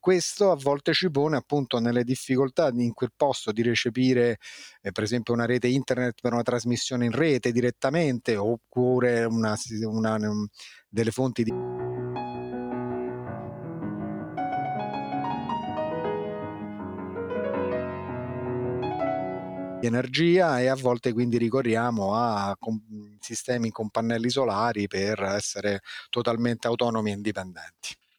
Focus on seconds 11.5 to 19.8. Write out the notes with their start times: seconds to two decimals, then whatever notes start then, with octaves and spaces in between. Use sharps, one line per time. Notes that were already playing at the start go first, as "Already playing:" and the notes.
Already playing: B1 B2 F#3 G#5
11.60 F#3
11.79 B1
11.97 B2
12.15 B2 G#5
12.34 B1
12.52 B3
12.71 B2
12.90 B1
13.08 B2
13.26 G#1
13.45 G#1
13.63 E3
13.82 G#2
14.00 G#1
14.20 G#2
14.37 C#4 F#5
14.52 F#5
14.56 C#3
14.65 F#5
14.75 G#3 G#5
14.93 C#4 G#5
15.12 C#3 F#5
15.24 A#5
15.30 D#2 G#5
15.49 G#3 A#5
15.63 G#2 F#5
15.77 D#5
15.86 E3
15.91 B4
16.04 G#3 G#4
16.23 G#3
16.42 G#2
16.60 G#3
16.79 F#2
16.98 F#2
17.16 F#2 A#4
17.30 G#3 B4
17.44 C#5
17.53 F#2 B4
17.71 F#1 D#5
17.90 F#1
18.08 B2
18.26 F#1
18.46 B2
18.64 E2
18.82 D#3 G#5
18.91 F#5
18.99 C#4 E5
19.06 F#5
19.19 F#3
19.37 F#3
19.56 C#4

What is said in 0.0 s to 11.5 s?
questo a volte ci pone appunto nelle difficoltà in quel posto di recepire eh, per esempio una rete internet per una trasmissione in rete direttamente oppure una, una, delle fonti di